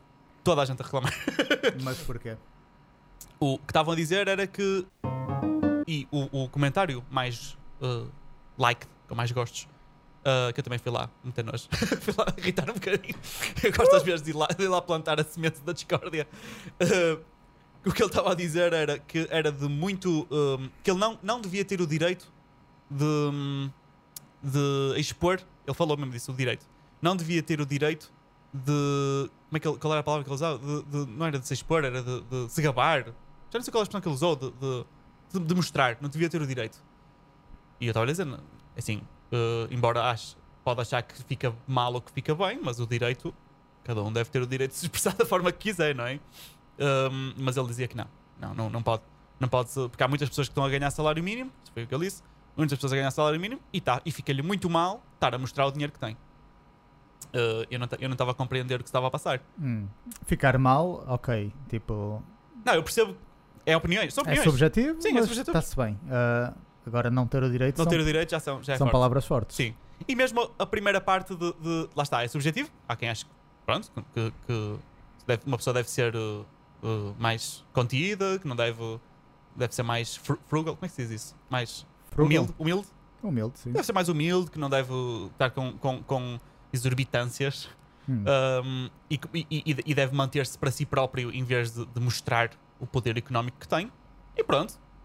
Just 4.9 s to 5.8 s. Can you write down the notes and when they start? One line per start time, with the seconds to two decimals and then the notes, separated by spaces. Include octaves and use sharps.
5.04 C3
5.29 C#3
5.42 D#4
5.63 D4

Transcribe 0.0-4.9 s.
toda a gente a reclamar. Mas porquê? O que estavam a dizer era que.